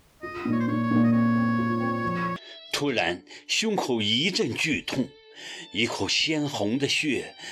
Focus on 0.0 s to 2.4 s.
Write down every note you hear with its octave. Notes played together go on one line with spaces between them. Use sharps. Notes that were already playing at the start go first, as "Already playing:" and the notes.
F4 D#5
A#2
C#5
C5
A#2 C#5
C#5
A#2
D#5
C4 C#5
C4
F4
C4
F3